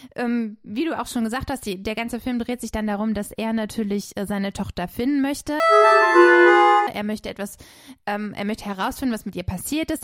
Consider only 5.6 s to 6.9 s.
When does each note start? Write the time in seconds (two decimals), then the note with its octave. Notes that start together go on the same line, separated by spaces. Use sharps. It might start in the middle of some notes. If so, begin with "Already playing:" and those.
Already playing: E5
5.69 G#4
5.83 G4 A5
5.99 F4
6.14 F4 B4
6.45 G#4